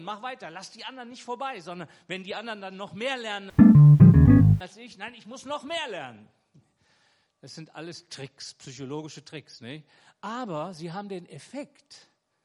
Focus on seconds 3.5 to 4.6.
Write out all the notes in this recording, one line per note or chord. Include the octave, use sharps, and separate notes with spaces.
G3 A3 B3 D4
D3
A2 D3 F3 G3
D#2 C#3
G#1 B3 C#4
G#1